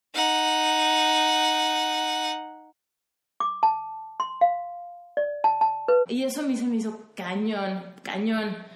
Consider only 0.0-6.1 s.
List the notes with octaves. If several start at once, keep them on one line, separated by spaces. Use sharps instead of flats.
D#4 F#5
D6
A5
C6
F5
D5
A5
A5
B4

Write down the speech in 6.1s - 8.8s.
Y eso a mí se me hizo cañón, cañón,